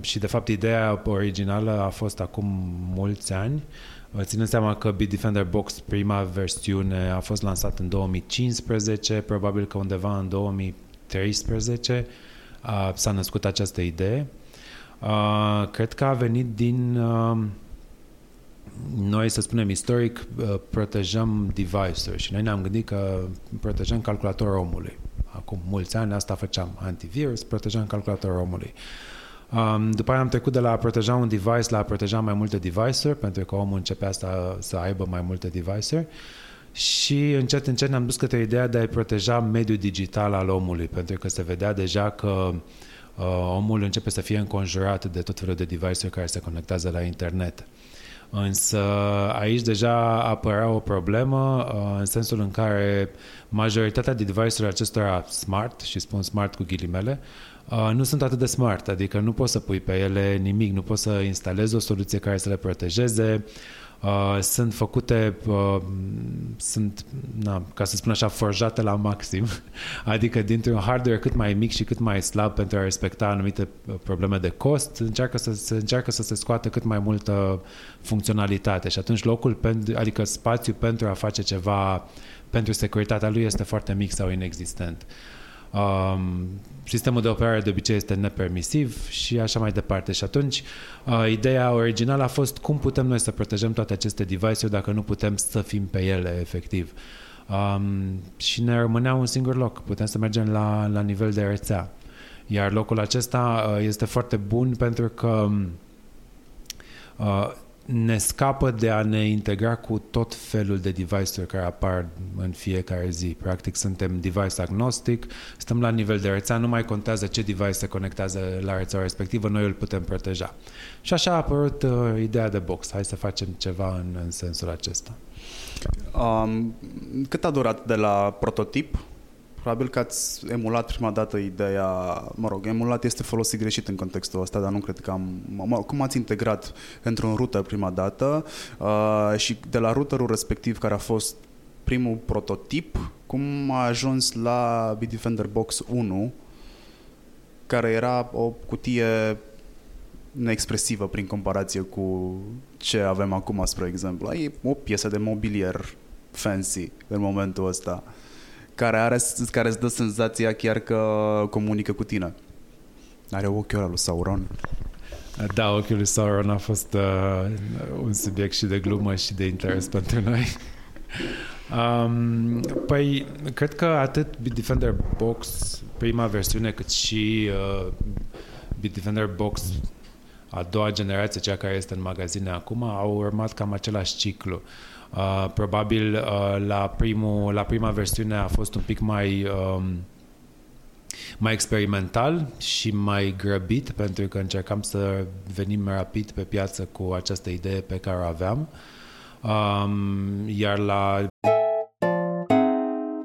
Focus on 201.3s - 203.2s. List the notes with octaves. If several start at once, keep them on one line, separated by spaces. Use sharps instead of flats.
A4 E5 G5 G#5
F3 D5
C4 D#4 G#4 E5 F#5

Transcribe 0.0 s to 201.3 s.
și de fapt ideea originală a fost acum mulți ani Ținând seama că Bitdefender Box, prima versiune, a fost lansat în 2015, probabil că undeva în 2013 uh, s-a născut această idee. Uh, cred că a venit din... Uh, noi, să spunem istoric, uh, protejăm device-uri și noi ne-am gândit că protejăm calculatorul omului. Acum mulți ani asta făceam antivirus, protejăm calculatorul omului. Uh, Um, după aia am trecut de la a proteja un device la a proteja mai multe device-uri, pentru că omul începea să, să aibă mai multe device-uri. Și încet, încet ne-am dus către ideea de a proteja mediul digital al omului, pentru că se vedea deja că uh, omul începe să fie înconjurat de tot felul de device-uri care se conectează la internet. Însă aici deja apărea o problemă uh, în sensul în care majoritatea de device-urile acestora smart, și spun smart cu ghilimele, uh, nu sunt atât de smart, adică nu poți să pui pe ele nimic, nu poți să instalezi o soluție care să le protejeze, Uh, sunt făcute, uh, sunt, na, ca să spun așa, forjate la maxim, adică dintr-un hardware cât mai mic și cât mai slab pentru a respecta anumite uh, probleme de cost, încearcă să, se, încearcă să se scoată cât mai multă funcționalitate. Și atunci locul, pentru, adică spațiu pentru a face ceva pentru securitatea lui este foarte mic sau inexistent. Um, sistemul de operare de obicei este nepermisiv și așa mai departe. Și atunci, uh, ideea originală a fost cum putem noi să protejăm toate aceste device-uri dacă nu putem să fim pe ele efectiv. Um, și ne rămânea un singur loc. Putem să mergem la, la nivel de rețea. Iar locul acesta uh, este foarte bun pentru că uh, ne scapă de a ne integra cu tot felul de device-uri care apar în fiecare zi. Practic suntem device agnostic, stăm la nivel de rețea, nu mai contează ce device se conectează la rețeaua respectivă, noi îl putem proteja. Și așa a apărut uh, ideea de box. Hai să facem ceva în, în sensul acesta. Um, cât a durat de la prototip Probabil că ați emulat prima dată ideea, mă rog, emulat este folosit greșit în contextul ăsta, dar nu cred că am... Mă, cum ați integrat într-un router prima dată uh, și de la routerul respectiv care a fost primul prototip, cum a ajuns la Bitdefender Box 1, care era o cutie neexpresivă prin comparație cu ce avem acum, spre exemplu. E o piesă de mobilier fancy în momentul ăsta care, are, care îți dă senzația chiar că comunică cu tine. Are ochiul ăla lui Sauron. Da, ochiul lui Sauron a fost uh, un subiect și de glumă și de interes pentru noi. Um, păi, cred că atât Bitdefender Box, prima versiune, cât și uh, Bitdefender Box a doua generație, cea care este în magazine acum, au urmat cam același ciclu. Uh, probabil uh, la, primul, la prima versiune a fost un pic mai um, mai experimental și mai grăbit pentru că încercam să venim rapid pe piață cu această idee pe care o aveam. Um, iar la